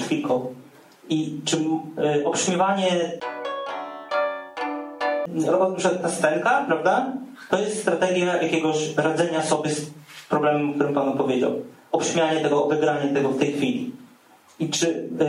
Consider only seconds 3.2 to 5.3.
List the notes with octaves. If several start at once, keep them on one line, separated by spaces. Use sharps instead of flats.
B2 F#3 B3 D4 B4
C#5
D3 F#3 A3 C#4
F#3 C#4 D5
E3 B3 D4
E3 B3 D4 D5